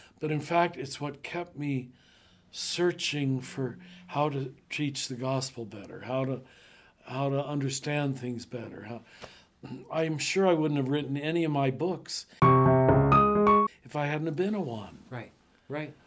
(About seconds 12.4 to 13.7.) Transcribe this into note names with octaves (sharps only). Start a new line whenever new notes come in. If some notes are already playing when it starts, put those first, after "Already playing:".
C3 C#6
C3
C#2
G#3 D#6
G#3
C#6